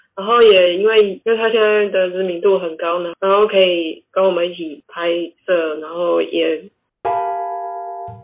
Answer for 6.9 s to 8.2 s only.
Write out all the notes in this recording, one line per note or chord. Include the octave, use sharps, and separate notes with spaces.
G4 A#4 F5 G#5 A5 B5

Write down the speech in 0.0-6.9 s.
然后也因为因为他现在的知名度很高呢，然后可以跟我们一起拍摄，然后也